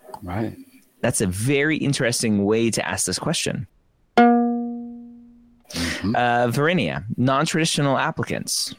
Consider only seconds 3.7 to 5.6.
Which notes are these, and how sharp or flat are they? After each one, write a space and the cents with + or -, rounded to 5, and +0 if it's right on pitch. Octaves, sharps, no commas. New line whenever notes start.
A#3 +35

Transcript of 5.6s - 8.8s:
Mm-hmm. Uh, Verinia, non traditional applicants.